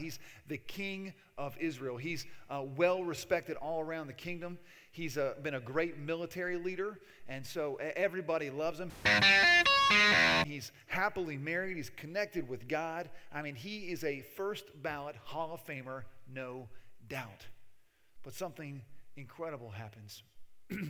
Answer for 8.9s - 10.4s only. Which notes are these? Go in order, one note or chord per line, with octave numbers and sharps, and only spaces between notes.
G#2
G3
F4
C#5
G#3
E2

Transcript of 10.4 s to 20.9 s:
He's happily married. He's connected with God. I mean, he is a first ballot Hall of Famer, no doubt. But something incredible happens.